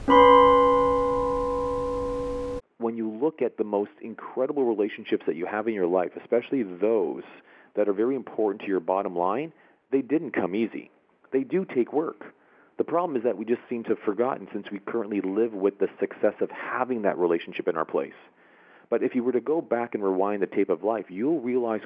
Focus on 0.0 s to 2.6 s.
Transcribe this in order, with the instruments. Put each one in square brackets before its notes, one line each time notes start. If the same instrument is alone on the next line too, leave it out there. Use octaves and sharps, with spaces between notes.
[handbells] C#4 B4 B5 C6